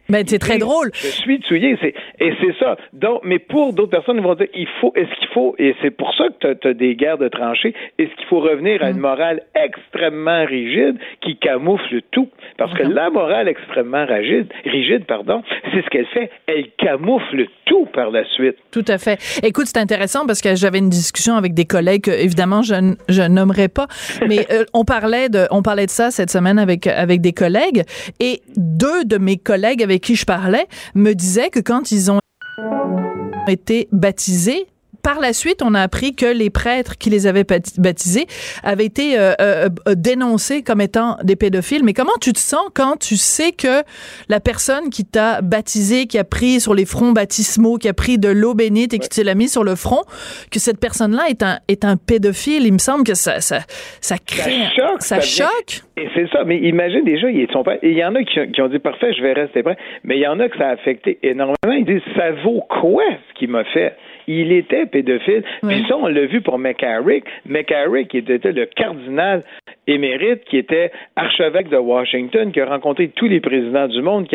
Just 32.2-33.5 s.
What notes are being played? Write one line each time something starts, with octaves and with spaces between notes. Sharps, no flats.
F#6
A3
C#4
F#3
A4
G2
G#5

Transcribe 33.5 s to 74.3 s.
été baptisés, par la suite, on a appris que les prêtres qui les avaient baptisés avaient été euh, euh, euh, dénoncés comme étant des pédophiles. Mais comment tu te sens quand tu sais que la personne qui t'a baptisé, qui a pris sur les fronts baptismaux, qui a pris de l'eau bénite et qui te l'a mis sur le front, que cette personne-là est un, est un pédophile? Il me semble que ça, ça, ça crée... Ça choque. Et c'est ça. Mais imagine déjà, ils sont pas. Il y en a qui, qui, ont dit parfait, je vais rester prêt. Mais il y en a que ça a affecté énormément. Ils disent ça vaut quoi ce qu'il m'a fait? Il était pédophile. Puis ça, on l'a vu pour McCarrick. McCarrick, était le cardinal émérite, qui était archevêque de Washington, qui a rencontré tous les présidents du monde, qui